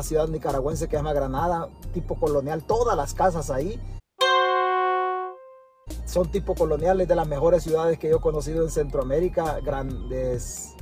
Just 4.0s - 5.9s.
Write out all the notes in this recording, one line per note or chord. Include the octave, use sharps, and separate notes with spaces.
F#4 C5